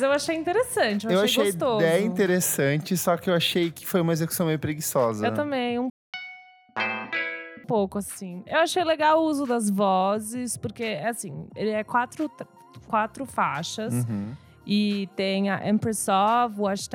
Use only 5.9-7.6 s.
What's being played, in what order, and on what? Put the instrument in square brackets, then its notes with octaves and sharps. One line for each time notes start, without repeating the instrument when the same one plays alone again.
[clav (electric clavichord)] F#5
A2 G#3 F#4 B4 C5 G5
E4 B4 C#5